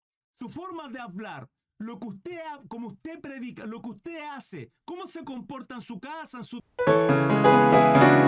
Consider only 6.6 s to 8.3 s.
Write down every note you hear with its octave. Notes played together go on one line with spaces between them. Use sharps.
B4
E3 A4 C#5
C#3
G#3
G#4 B4
B3
E3 E4 G#4
C#3
D4 F#4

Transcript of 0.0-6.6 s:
su forma de hablar, lo que usted, como usted predica, lo que usted hace, cómo se comporta en su casa, en su